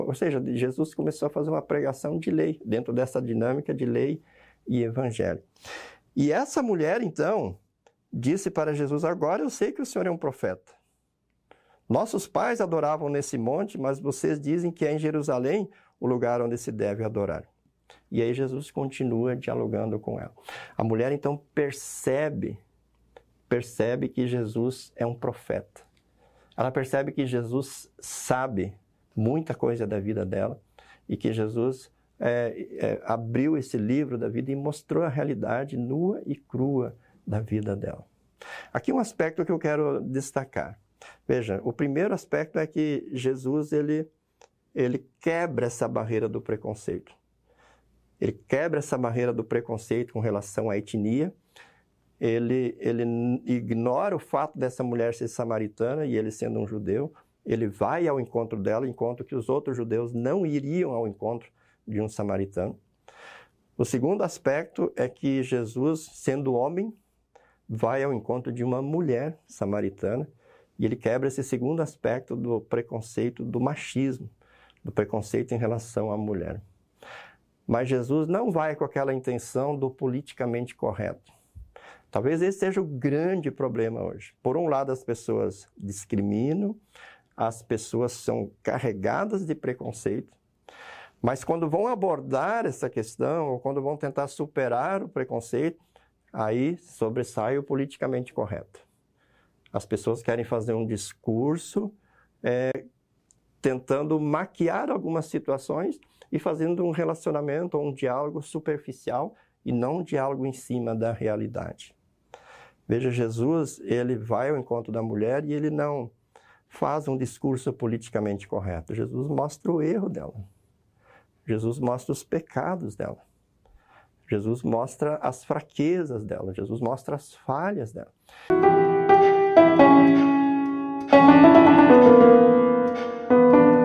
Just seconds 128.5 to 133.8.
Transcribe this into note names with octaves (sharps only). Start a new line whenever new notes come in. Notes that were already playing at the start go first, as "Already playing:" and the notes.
Already playing: E4 F#4
G4
G4
E4
C#4
C#4
D4
E4
E4
D4
D4
B3
A#3
A#3
B3
D4